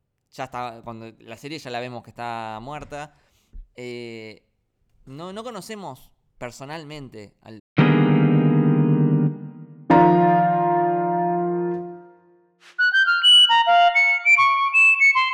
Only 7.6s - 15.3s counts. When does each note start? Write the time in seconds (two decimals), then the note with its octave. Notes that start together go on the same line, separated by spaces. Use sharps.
7.78 D3 D#3 G3 A#3 B3 G#4
9.90 D#3 F3 F4 D5 A#5
12.79 F#6
12.93 G6
13.07 F6
13.23 F#7
13.49 A#5
13.67 F5
13.95 C#7
14.25 D7
14.38 C#6
14.73 E7
15.00 C#7
15.15 C6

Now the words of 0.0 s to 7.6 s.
ya está, cuando la serie ya la vemos que está muerta. Eh, no, no conocemos personalmente